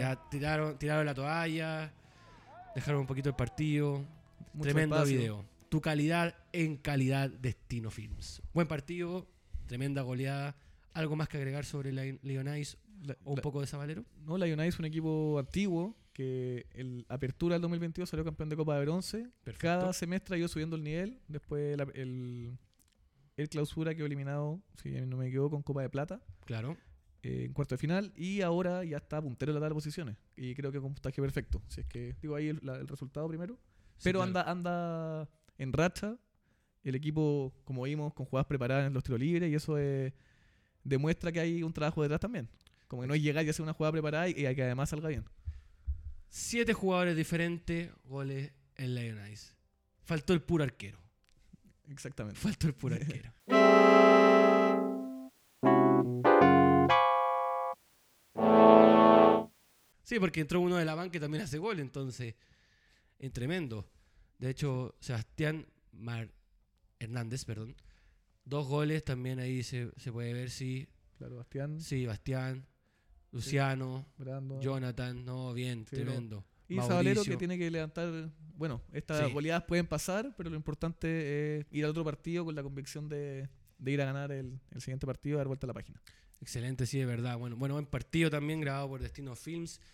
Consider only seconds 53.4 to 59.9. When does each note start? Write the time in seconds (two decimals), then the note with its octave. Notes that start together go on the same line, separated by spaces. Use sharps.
53.50 G3 A3 C4 G#4 E5
55.63 C3 G#3 C#4 E4 F#4
56.05 B2
56.24 D4 F4 G4 G#4 B4 C5
56.41 F#2 C#3 F4 F#5
56.89 C5 F5 G#5 B5 C#6 D6
58.38 E2 A2 A3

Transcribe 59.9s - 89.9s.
Sí, porque entró uno de la banca y también hace gol, entonces. Es tremendo. De hecho, Sebastián Mar Hernández, perdón. Dos goles también ahí se, se puede ver, sí. Claro, Bastián, Sí, Bastián, Luciano. Jonathan, no, bien, Sí, tremendo. y. Sabalero que tiene que levantar. Bueno, estas Sí. goleadas pueden pasar, pero lo importante es ir al otro partido con la convicción de, de ir a ganar el, el siguiente partido y dar vuelta a la página. Excelente, sí, de verdad. Bueno, bueno, buen partido también grabado por Destino Films.